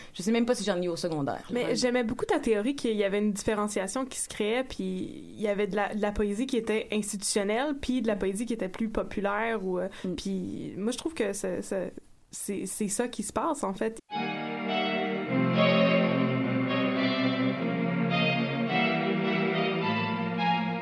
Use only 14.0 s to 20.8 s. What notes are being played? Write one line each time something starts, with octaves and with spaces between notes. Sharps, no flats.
D#3 G3 A#3 F#5 G#5
E5 F#5
C3 F3 A3 C4
C#5 D#5
B2 G3 C4
C#5 D#5
D5 E5
C#3 F3 A#3
D#5 F5
E3 G3 A#3 E5 F#5
E5 F#5
D#5 F5
A2 F3 A#3 A5 B5
G#5 A#5